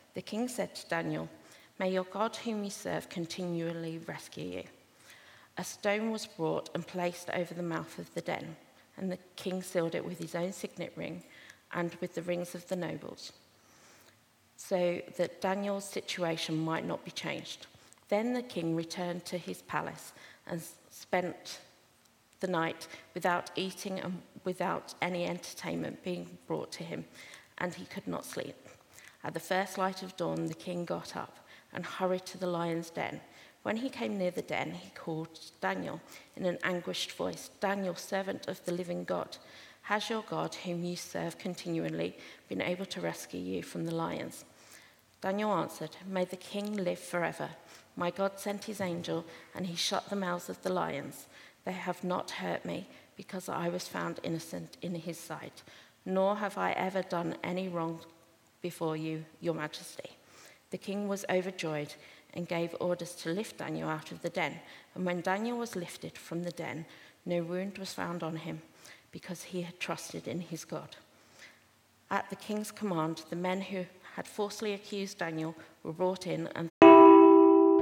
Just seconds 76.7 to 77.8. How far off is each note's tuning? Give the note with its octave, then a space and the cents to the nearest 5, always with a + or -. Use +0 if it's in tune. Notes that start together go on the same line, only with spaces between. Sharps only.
E4 +0 G4 +0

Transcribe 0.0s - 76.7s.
The king said to Daniel, May your God, whom you serve, continually rescue you. A stone was brought and placed over the mouth of the den and the king sealed it with his own signet ring and with the rings of the nobles, so that Daniel's situation might not be changed. Then the king returned to his palace and spent the night without eating and without any entertainment being brought to him, and he could not sleep. At the first light of dawn, the king got up and hurried to the lion's den. When he came near the den, he called Daniel in an anguished voice Daniel, servant of the living God, has your God, whom you serve continually, been able to rescue you from the lions? Daniel answered, May the king live forever. My God sent his angel, and he shut the mouths of the lions. They have not hurt me, because I was found innocent in his sight, nor have I ever done any wrong before you, your majesty. The king was overjoyed and gave orders to lift Daniel out of the den. And when Daniel was lifted from the den, no wound was found on him because he had trusted in his God. At the king's command, the men who had falsely accused Daniel were brought in and